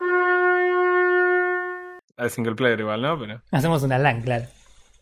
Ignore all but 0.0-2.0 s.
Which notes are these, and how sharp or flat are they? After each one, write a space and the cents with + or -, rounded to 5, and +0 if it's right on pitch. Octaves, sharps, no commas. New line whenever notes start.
F#4 -45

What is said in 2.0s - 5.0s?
A single player igual, ¿no? Pero, Hacemos una LAN, claro.